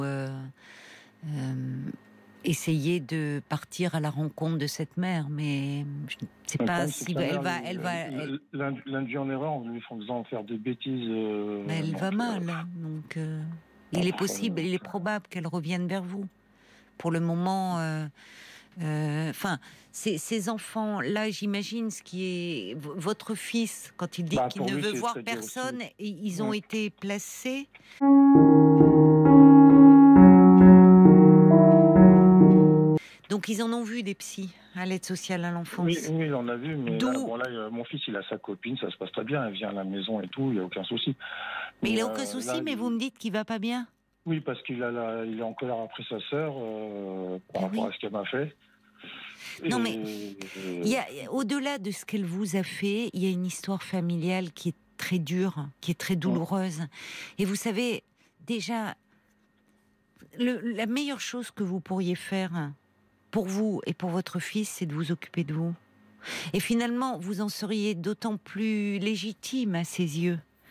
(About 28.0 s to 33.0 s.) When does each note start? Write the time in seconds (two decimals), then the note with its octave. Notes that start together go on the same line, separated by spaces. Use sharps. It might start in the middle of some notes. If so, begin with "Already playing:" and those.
Already playing: C#4
28.35 D#3
28.80 D#3
29.25 C#4
29.70 C#4
30.16 F#3
30.61 F#3
31.05 D#3
31.51 E4
31.96 F#3
32.40 D#3